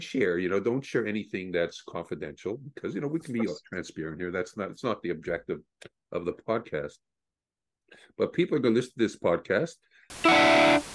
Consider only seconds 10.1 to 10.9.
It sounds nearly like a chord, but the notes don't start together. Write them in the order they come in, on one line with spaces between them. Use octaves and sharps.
E4 F#5 D4 E5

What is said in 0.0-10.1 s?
share? You know, don't share anything that's confidential because you know we can be transparent here. That's not it's not the objective of the podcast. But people are going to listen to this podcast